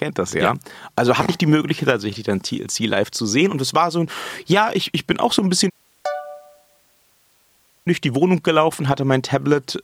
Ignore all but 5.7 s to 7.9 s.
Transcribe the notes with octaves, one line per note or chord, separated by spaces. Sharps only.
D5 F#5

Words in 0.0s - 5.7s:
kennt das, ja. Ja. Also hatte ich die Möglichkeit, tatsächlich dann TLC live zu sehen. Und es war so ein, ja, ich, ich bin auch so ein bisschen